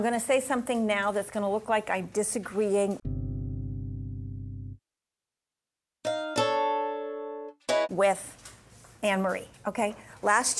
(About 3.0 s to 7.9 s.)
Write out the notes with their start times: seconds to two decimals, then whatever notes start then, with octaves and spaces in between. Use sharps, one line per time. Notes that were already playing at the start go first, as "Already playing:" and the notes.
3.05 G1 C3
6.05 D#4 F5
6.36 D4 A4 C#5
7.69 E4 G#4 B4 C#5 D#5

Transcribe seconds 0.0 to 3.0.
going to say something now that's going to look like I'm disagreeing